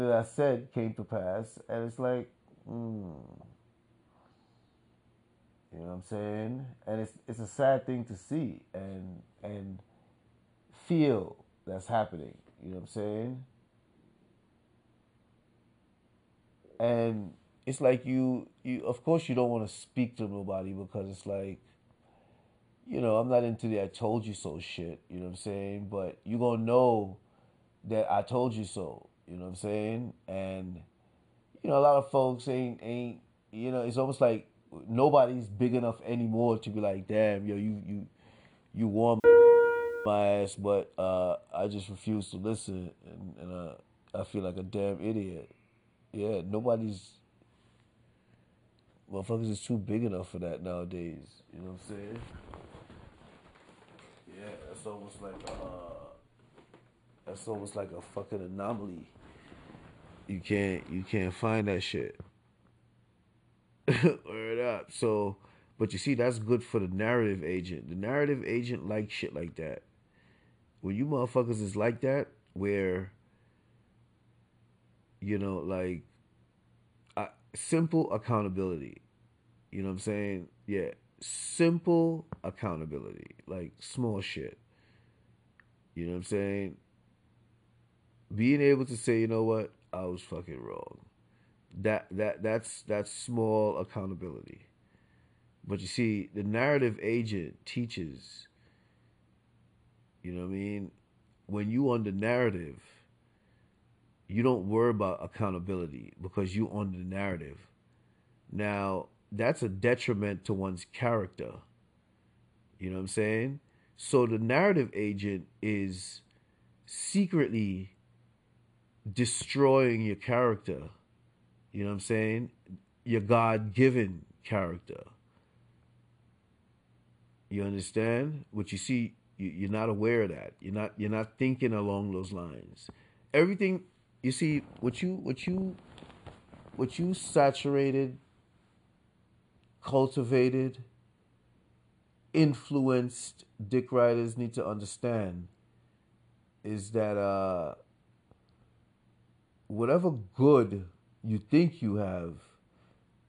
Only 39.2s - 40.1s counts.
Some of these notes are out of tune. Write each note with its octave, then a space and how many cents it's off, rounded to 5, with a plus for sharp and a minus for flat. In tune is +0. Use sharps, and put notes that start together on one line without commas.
A#4 +25